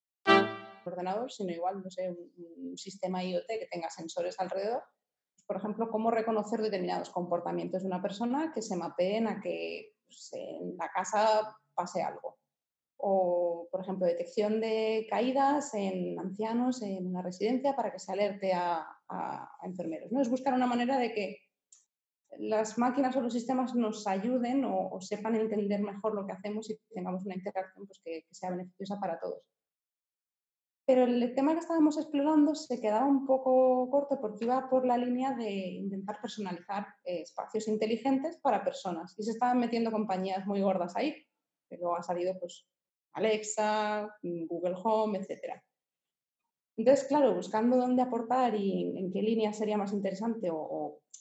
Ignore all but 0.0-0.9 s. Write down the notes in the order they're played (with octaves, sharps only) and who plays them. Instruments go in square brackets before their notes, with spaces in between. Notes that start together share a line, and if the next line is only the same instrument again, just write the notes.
[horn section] A2 G3 E4 G4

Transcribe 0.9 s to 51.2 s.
ordenador, sino igual, no sé, un, sistema IoT que tenga sensores alrededor. Por ejemplo, cómo reconocer determinados comportamientos de una persona que se mapeen a que pues, en la casa pase algo. O, por ejemplo, detección de caídas en ancianos en una residencia para que se alerte a, a enfermeros. ¿no? Es buscar una manera de que las máquinas o los sistemas nos ayuden o, sepan entender mejor lo que hacemos y tengamos una interacción pues, que, sea beneficiosa para todos. Pero el tema que estábamos explorando se quedaba un poco corto porque iba por la línea de intentar personalizar eh, espacios inteligentes para personas. Y se estaban metiendo compañías muy gordas ahí. Pero ha salido pues, Alexa, Google Home, etc. Entonces, claro, buscando dónde aportar y en qué línea sería más interesante o